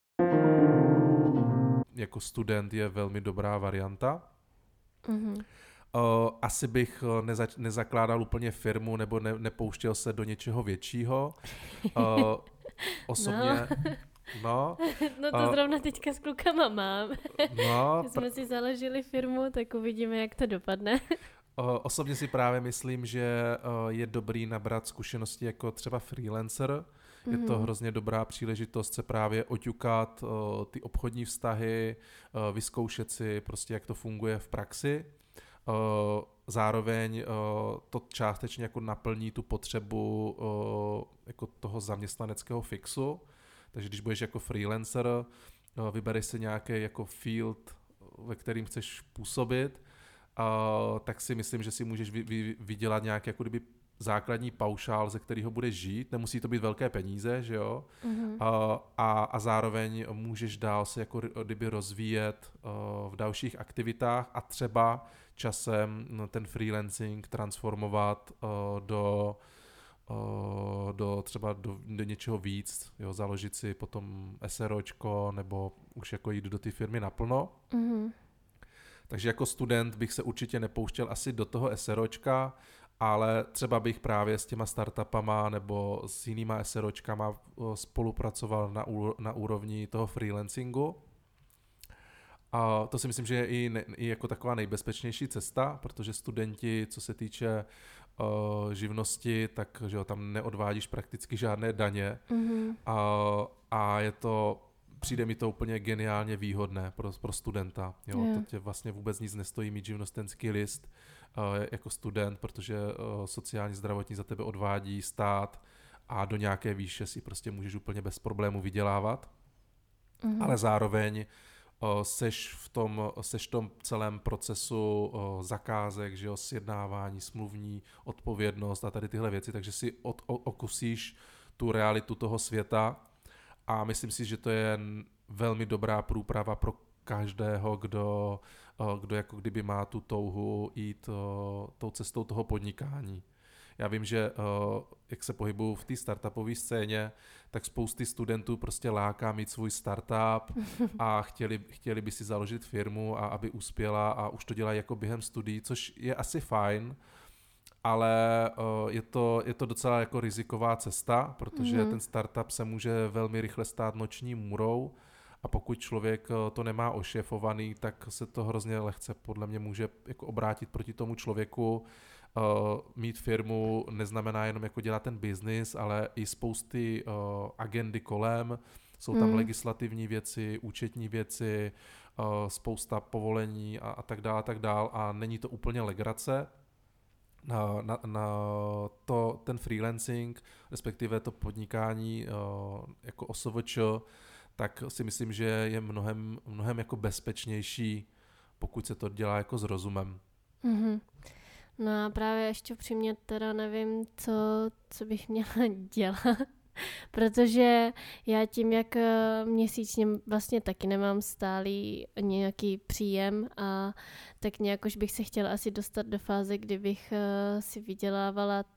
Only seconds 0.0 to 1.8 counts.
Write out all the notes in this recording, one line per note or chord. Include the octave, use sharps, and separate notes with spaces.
F3
D#3
D#3
D3
C3
D3
D#3
D3
C3
A#2
C3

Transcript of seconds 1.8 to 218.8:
jako student je velmi dobrá varianta. Mm-hmm. Uh, asi bych neza, nezakládal úplně firmu nebo ne, nepouštěl se do něčeho většího. Uh, osobně, no. No, no to uh, zrovna teďka s klukama mám. No, Když jsme si založili firmu, tak uvidíme, jak to dopadne. Osobně si právě myslím, že je dobrý nabrat zkušenosti jako třeba freelancer. Mm-hmm. Je to mhm. hrozně dobrá příležitost se právě oťukat ty obchodní vztahy, vyzkoušet si prostě, jak to funguje v praxi. Zároveň to částečně jako naplní tu potřebu jako toho zaměstnaneckého fixu takže když budeš jako freelancer, eh, vybereš si nějaký jako field, ve kterým chceš působit, tak si myslím, že si můžeš vydělat nějaký jako kdyby základní paušál, ze kterého budeš žít. Nemusí to být velké peníze, že jo? Mm-hmm. A, a zároveň můžeš dál se jako kdyby rozvíjet eh, v dalších aktivitách a třeba časem ten freelancing transformovat eh, do do třeba do, do něčeho víc, jo, založit si potom SROčko nebo už jako jít do ty firmy naplno. Mm-hmm. Takže jako student bych se určitě nepouštěl asi do toho SROčka, ale třeba bych právě s těma startupama nebo s jinýma SROčkama spolupracoval na, na úrovni toho freelancingu. A to si myslím, že je i, ne, i jako taková nejbezpečnější cesta, protože studenti, co se týče uh, živnosti, tak že jo, tam neodvádíš prakticky žádné daně mm-hmm. a, a je to přijde mi to úplně geniálně výhodné pro, pro studenta. Jo? Yeah. To tě vlastně vůbec nic nestojí mít živnostenský list uh, jako student, protože uh, sociální zdravotní za tebe odvádí stát a do nějaké výše si prostě můžeš úplně bez problému vydělávat. Mm-hmm. Ale zároveň seš v tom, seš v tom celém procesu zakázek, že jo, sjednávání, smluvní odpovědnost a tady tyhle věci, takže si od, okusíš tu realitu toho světa a myslím si, že to je velmi dobrá průprava pro každého, kdo, kdo jako kdyby má tu touhu jít tou cestou toho podnikání. Já vím, že uh, jak se pohybuju v té startupové scéně, tak spousty studentů prostě láká mít svůj startup a chtěli, chtěli by si založit firmu a aby uspěla a už to dělají jako během studií, což je asi fajn, ale je, to, je to docela jako riziková cesta, protože mm-hmm. ten startup se může velmi rychle stát noční můrou a pokud člověk to nemá ošefovaný, tak se to hrozně lehce podle mě může jako obrátit proti tomu člověku, uh, mít firmu neznamená jenom jako dělat ten biznis, ale i spousty uh, agendy kolem. Jsou tam hmm. legislativní věci, účetní věci, spousta povolení a, a tak dále, a tak dále. A není to úplně legrace. Na, na, na to, ten freelancing, respektive to podnikání jako OSVČ, tak si myslím, že je mnohem, mnohem jako bezpečnější, pokud se to dělá jako s rozumem. Mm-hmm. No a právě ještě upřímně teda nevím, co, co bych měla dělat, protože já tím, jak eh, měsíčně vlastně taky nemám stálý nějaký příjem a tak nějak už bych se chtěla asi dostat do fáze, kdy bych eh, si vydělávala